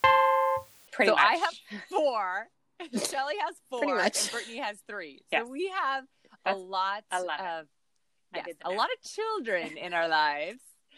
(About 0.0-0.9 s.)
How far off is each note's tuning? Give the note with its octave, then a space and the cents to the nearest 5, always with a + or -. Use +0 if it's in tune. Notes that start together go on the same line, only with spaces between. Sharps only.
C5 +30 A5 +0 C6 -5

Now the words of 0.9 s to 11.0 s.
Pretty so much. I have four. Shellee has four, and Brittany has three. So yes. we have That's a lot of yes, a lot of children in our lives.